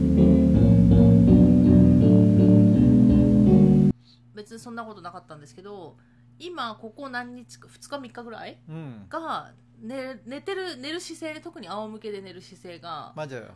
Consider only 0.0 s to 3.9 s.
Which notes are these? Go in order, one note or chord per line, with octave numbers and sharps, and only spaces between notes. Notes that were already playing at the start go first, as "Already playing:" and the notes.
Already playing: D#2 D#3 F#3 A3 C4
D#2 D#3 F#3 A3 C4
B1 A2 F3 A#3 C#4
B1 A2 F3 A#3 C#4
E2 B2 F#3 B3 D4
E2 B2 F#3 B3 D4
A2 F#3 A3 D4
A2 F#3 A3 D4
C#2 B2 G#3 B3 D4
C#2 B2 G#3 B3 D4
D3 G3 A#3 C#4 F#4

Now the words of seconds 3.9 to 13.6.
別にそんなことなかったんですけど 今ここ何日か2日3日ぐらい 음, が 寝寝てる寝る姿勢で特に仰向けで寝る姿勢が 맞아요.